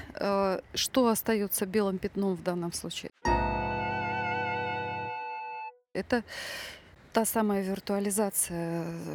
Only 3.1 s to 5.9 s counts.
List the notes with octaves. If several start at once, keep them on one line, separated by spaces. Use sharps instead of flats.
A#1 F2 G#2 C3 B4 F#5 A5 A#5